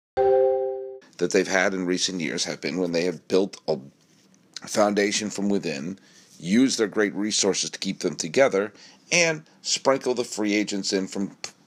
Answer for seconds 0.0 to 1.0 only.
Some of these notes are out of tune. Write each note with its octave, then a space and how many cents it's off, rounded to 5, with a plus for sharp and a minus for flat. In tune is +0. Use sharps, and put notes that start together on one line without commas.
G4 +0 C5 +0 G5 +0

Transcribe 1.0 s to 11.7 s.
that they've had in recent years have been when they have built a foundation from within, used their great resources to keep them together, and sprinkle the free agents in from